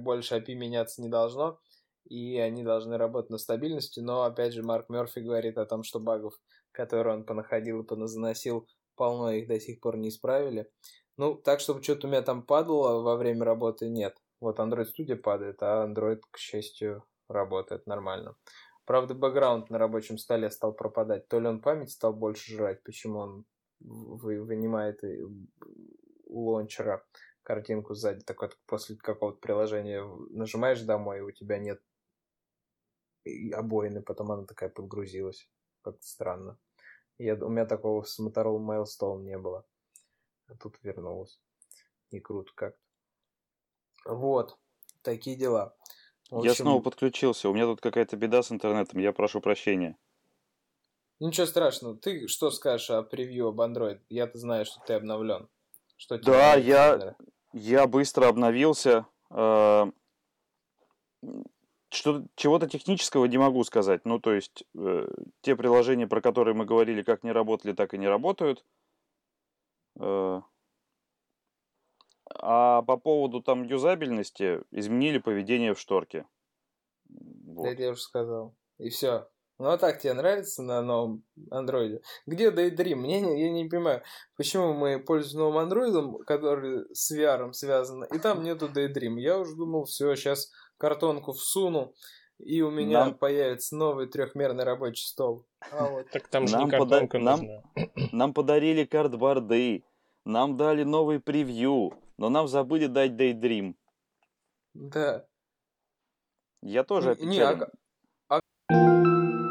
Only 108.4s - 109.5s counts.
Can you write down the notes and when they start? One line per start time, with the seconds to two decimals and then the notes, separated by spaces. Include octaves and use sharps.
108.69 E3 A#3 F4 G5
108.87 F5
109.05 E6